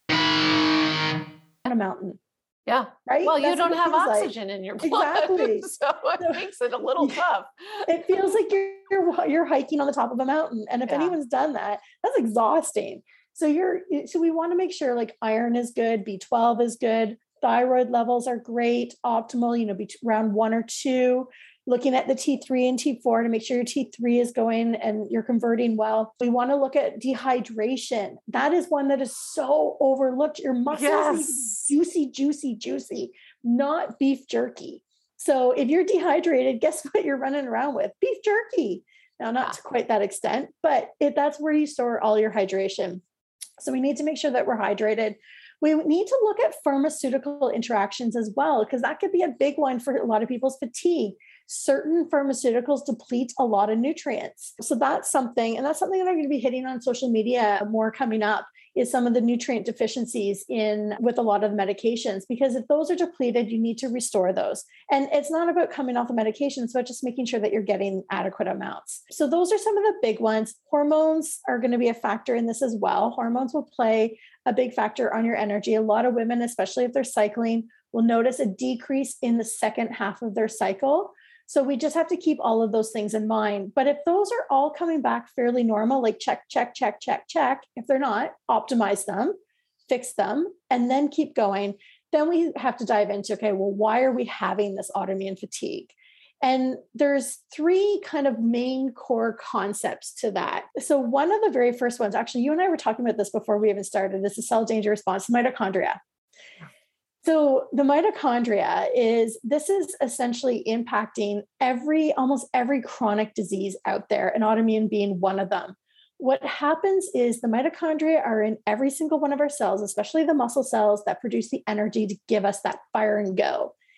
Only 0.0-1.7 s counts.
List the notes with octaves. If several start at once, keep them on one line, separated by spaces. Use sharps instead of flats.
D#3 B5